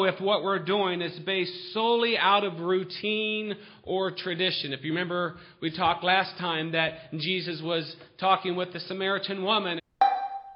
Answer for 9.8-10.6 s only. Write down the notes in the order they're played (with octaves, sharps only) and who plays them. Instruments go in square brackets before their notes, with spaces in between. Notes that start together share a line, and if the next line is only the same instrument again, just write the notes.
[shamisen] G5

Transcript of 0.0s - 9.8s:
if what we're doing is based solely out of routine or tradition. If you remember, we talked last time that Jesus was talking with the Samaritan woman,